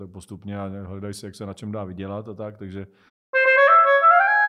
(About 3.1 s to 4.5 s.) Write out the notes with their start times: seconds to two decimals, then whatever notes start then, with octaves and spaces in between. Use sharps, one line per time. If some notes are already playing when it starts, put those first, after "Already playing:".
3.34 C5
3.46 C5
3.57 C#5
3.68 E5
3.85 C#5
4.02 E5
4.11 F5
4.20 G5
4.28 G#5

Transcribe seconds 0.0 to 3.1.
tak postupně a hledají se, jak se na čem dá vydělat a tak, takže